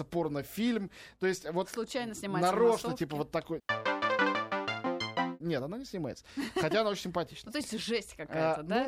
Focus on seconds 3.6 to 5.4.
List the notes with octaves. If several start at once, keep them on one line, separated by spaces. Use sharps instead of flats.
A2 D5
G3 D4 C5
A2 D5
C5
G3 D4 B4
C5
A2 D5
G3 D4
A2 F5
F3 C4
A2 C6
F3 C4 B5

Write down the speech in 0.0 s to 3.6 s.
порнофильм. То есть вот Случайно снимается нарочно, типа вот такой...